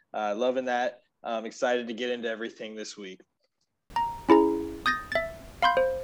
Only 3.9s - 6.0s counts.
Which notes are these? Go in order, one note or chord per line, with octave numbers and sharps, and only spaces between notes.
A#5
C#4 E4 G#4 A#5
D#6 G6 A6 A#6
E5 A6
F5 B5 C6 G6
C5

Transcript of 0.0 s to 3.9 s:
uh, loving that. I'm excited to get into everything this week.